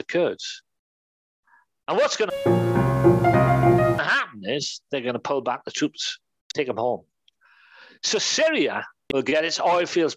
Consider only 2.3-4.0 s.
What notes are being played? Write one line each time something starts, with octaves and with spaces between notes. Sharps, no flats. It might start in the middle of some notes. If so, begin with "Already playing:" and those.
Already playing: C#5
A#2 F3
C2
A#2 F3
F5
C2 D#5
F5
A#2 F3 F5
D#5